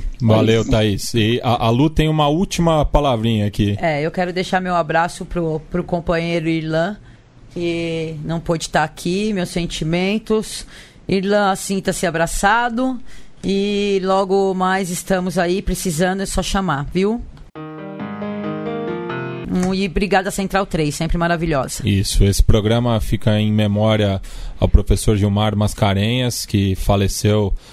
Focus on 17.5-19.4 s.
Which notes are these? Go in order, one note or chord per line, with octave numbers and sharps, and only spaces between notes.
D#3
G3
G#2
G#3
D#3
A#3
F3
C3